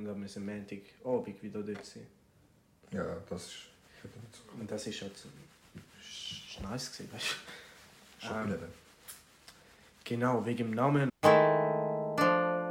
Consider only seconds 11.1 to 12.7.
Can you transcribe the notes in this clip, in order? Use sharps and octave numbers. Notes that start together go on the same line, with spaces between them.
D#3 G#3 A3 E4
F3 D4